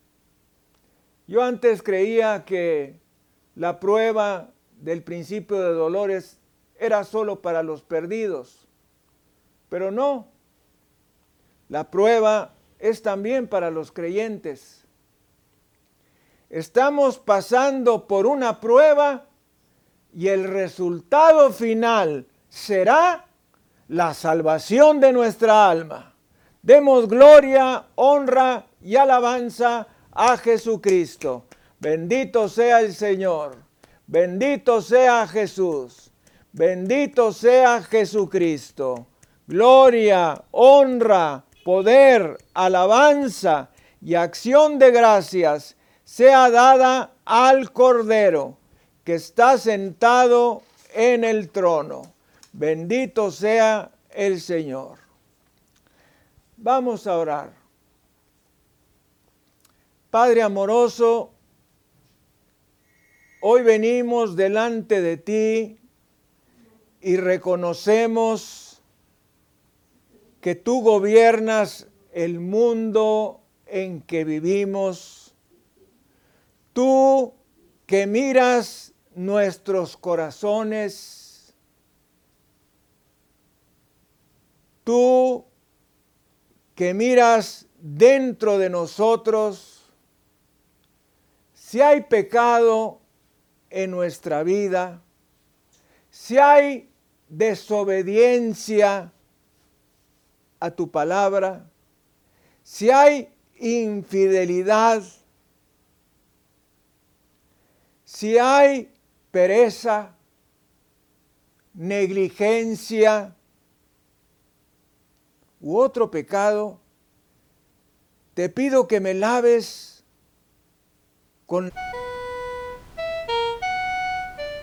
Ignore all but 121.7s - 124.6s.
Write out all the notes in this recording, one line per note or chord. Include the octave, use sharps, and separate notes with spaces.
F#5
B4
E5
A#4
F#5
D5